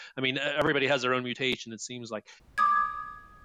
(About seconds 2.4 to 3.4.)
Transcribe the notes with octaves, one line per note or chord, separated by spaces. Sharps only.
D6 D#6 G#6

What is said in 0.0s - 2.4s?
I mean, everybody has their own mutation, it seems like.